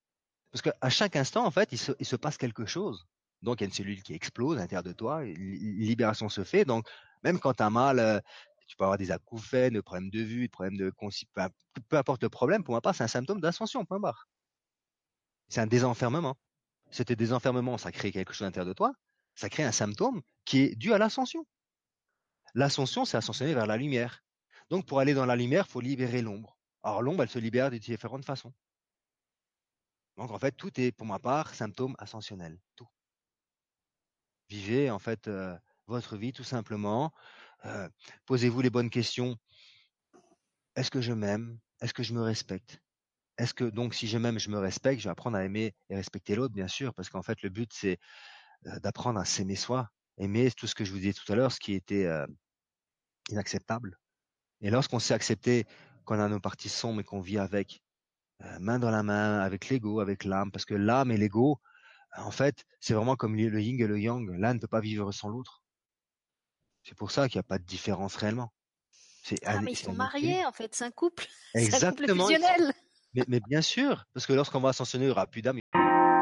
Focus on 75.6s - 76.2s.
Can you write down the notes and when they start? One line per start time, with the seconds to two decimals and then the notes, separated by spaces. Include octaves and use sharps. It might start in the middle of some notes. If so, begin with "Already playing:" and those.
75.75 F3 C4 D#4 A#5